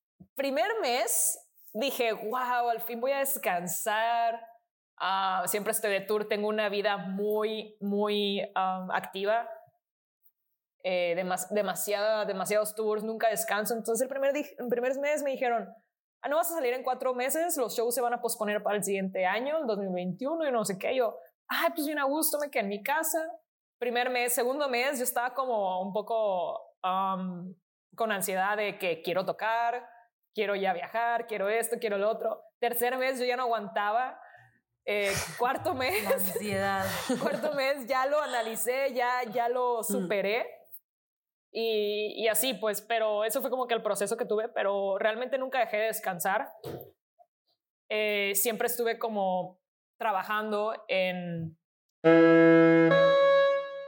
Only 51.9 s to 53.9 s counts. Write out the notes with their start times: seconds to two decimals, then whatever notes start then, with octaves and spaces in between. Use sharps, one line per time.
52.05 E3
52.91 C#5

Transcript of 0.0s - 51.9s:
primer mes dije, wow, al fin voy a descansar. Ah, siempre estoy de tour, tengo una vida muy, muy um, activa. Eh, demasiada, demasiados tours, nunca descanso. Entonces el primer, el primer mes me dijeron, ah, no vas a salir en cuatro meses, los shows se van a posponer para el siguiente año, el 2021 y no sé qué. Yo, ay, pues bien a gusto, me quedé en mi casa. Primer mes, segundo mes, yo estaba como un poco um, con ansiedad de que quiero tocar, quiero ya viajar, quiero esto, quiero lo otro. Tercer mes yo ya no aguantaba. Eh, cuarto mes. La ansiedad. cuarto mes ya lo analicé, ya, ya lo superé. Y, y, así, pues, pero eso fue como que el proceso que tuve, pero realmente nunca dejé de descansar. Eh, siempre estuve como trabajando en,